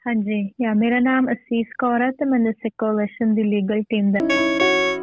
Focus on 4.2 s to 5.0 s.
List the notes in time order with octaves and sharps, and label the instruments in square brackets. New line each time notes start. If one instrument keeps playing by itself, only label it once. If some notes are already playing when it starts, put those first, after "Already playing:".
Already playing: [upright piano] C#4 D#4 E4
[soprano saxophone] C#5
[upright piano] E4
[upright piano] F#4 [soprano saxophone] C#5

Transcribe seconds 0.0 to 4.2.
ਹਾਂਜੀ। ਯਾ ਮੇਰਾ ਨਾਮ ਅਸੀਸ ਕੌਰ ਹੈ ਤੇ ਮੈਂ ਸਿੱਖ ਕੋਲੀਸ਼ਨ ਦੀ ਲੀਗਲ ਟੀਮ ਦੇ